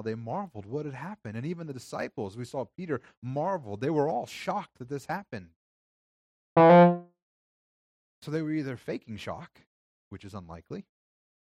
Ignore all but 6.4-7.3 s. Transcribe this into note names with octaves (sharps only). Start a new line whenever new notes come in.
E3
F3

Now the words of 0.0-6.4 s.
They marveled what had happened. And even the disciples, we saw Peter marveled. They were all shocked that this happened.